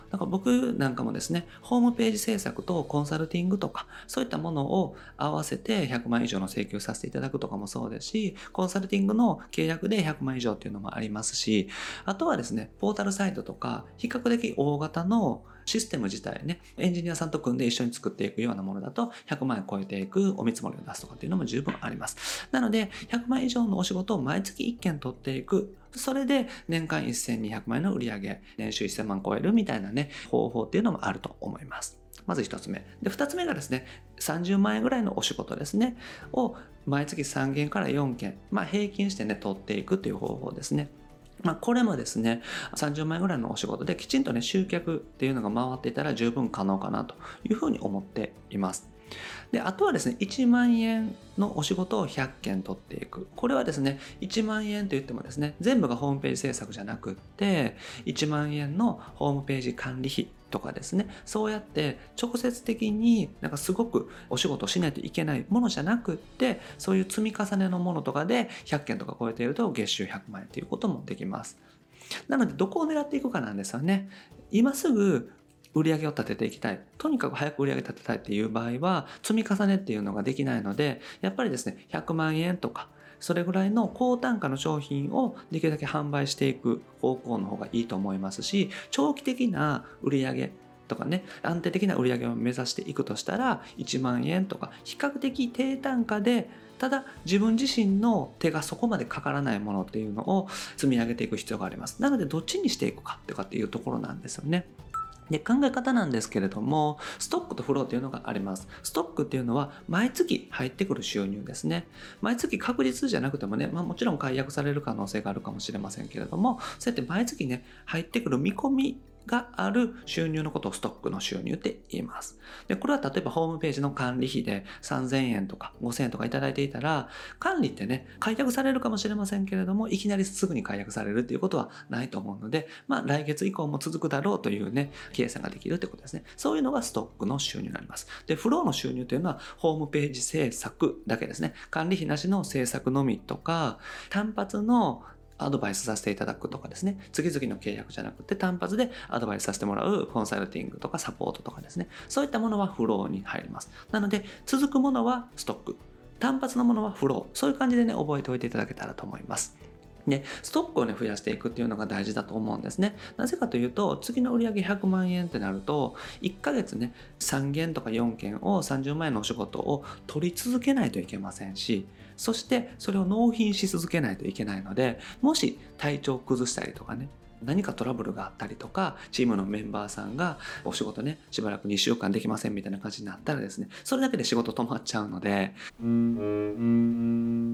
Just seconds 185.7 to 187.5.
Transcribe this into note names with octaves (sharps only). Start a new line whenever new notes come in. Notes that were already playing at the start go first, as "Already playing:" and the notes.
A#2
G#2
A#2
A#2